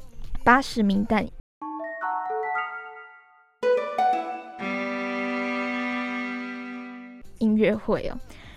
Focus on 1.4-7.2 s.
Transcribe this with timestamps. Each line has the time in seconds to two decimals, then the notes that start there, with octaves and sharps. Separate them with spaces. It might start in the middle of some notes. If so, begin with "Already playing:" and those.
1.61 D#4 A5 C#6
1.80 E5 A#6
2.01 F#5 A5 A#5 C#6 E6 F#6
2.26 A4 F#5
2.43 F#5 A5 B6
2.54 D#6 F6 B6 C#7 F7
3.63 B4
3.77 D5
3.98 F#5
4.13 E4
4.60 G3 B3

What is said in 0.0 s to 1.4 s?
八十名单